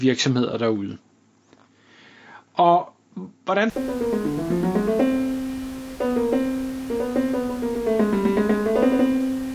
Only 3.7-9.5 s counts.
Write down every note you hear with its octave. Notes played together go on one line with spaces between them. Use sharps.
C4
B3
A#3
G#3
D3
E3
F3
F#3
G#3
A3
C4
B3
A#3
C4
A#3
B3
C4
B3
B3
A#3
A#3
A3
G#3
G3
G3
G#3
G#3
A3
B3
C4
B3
C4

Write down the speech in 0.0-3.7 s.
virksomheder derude. Og hvordan